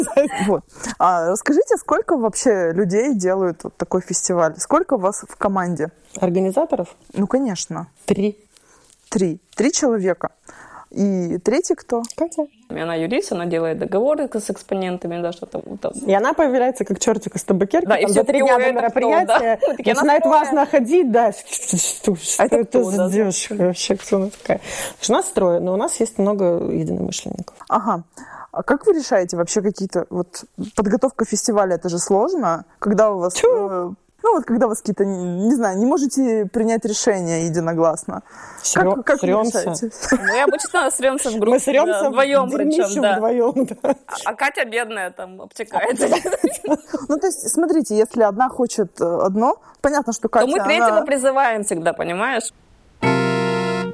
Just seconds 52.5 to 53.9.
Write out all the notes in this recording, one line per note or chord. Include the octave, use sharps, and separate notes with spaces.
C3 F#3 F4 A#4 E5 A5 C#7